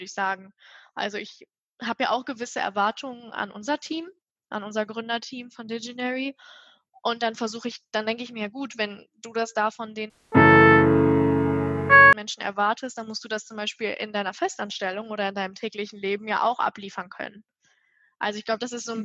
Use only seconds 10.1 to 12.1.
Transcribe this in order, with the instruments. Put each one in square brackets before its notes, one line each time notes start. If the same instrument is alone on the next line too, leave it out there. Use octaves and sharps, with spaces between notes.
[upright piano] F#2 C#3 E3 A3 [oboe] A4
[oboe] C#5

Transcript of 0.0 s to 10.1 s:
ich sagen. Also ich habe ja auch gewisse Erwartungen an unser Team, an unser Gründerteam von Diginary. Und dann versuche ich, dann denke ich mir, gut, wenn du das da von den